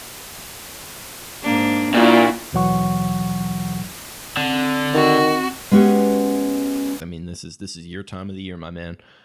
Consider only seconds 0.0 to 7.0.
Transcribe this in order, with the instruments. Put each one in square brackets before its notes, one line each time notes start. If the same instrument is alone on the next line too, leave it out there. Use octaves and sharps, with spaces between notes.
[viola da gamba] G#2 A#3 D4
[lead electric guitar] A#2 [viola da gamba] D4 E4 F#4
[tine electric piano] D#2 B2 E3 F#3 F#5 C#6
[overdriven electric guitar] D3 [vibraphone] C4
[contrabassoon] D#3 [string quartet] F#4
[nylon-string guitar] G#3 B3 C#4 F#4 G4